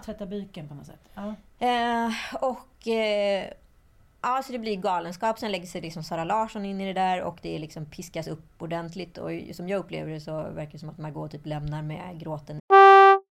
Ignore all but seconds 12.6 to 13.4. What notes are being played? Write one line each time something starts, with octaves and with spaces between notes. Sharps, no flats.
G4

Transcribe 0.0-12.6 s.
tvätta byken på något sätt. Ja. Eh, och eh, ja, så det blir galenskap. Sen lägger sig liksom Sara Larsson in i det där och det liksom piskas upp ordentligt. Och som jag upplever det så verkar det som att Margot typ lämnar med gråten